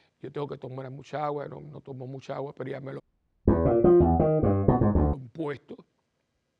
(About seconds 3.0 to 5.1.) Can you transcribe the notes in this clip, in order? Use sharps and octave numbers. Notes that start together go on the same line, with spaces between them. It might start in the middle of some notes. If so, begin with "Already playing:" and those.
E2
A#2
F3
E2
D#3
G2
B2
G#2
D2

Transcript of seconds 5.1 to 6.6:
he impuesto